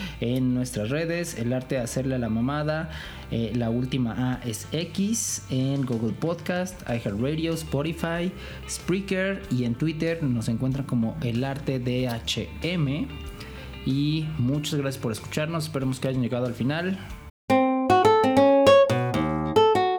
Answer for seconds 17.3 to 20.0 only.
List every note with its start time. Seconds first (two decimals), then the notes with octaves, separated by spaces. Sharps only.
17.50 C4
17.90 F#4
18.05 A4
18.24 C4
18.37 C#4
18.67 C#5
18.89 B2
19.14 D#2
19.56 A4
19.75 F#4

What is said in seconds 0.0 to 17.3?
en nuestras redes. El arte de hacerle a la mamada. eh, la última A es X en Google Podcast, iHeartRadio, Spotify, Spreaker y en Twitter nos encuentran como el arte de HM. Y muchas gracias por escucharnos. Esperemos que hayan llegado al final.